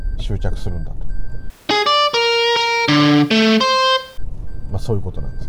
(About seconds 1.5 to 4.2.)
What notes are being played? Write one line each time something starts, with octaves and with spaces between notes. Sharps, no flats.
G#4
D5
A#4
A#4
D3
A3
C5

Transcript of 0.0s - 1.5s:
執着するんだと、